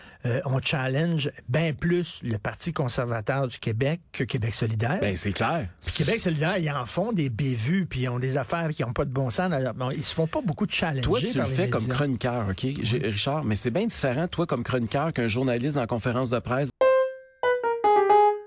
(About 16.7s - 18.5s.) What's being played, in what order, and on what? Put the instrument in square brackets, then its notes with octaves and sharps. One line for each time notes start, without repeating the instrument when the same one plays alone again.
[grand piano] C5
B4
A#4
G#4
G4
G#4